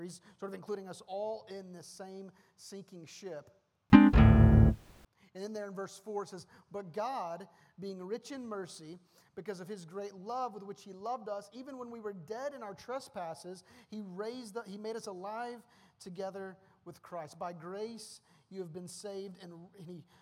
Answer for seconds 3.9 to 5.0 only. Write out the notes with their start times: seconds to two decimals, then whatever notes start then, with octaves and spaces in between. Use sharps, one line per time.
3.93 G#3 C4 D4
4.13 G#1 D2 A2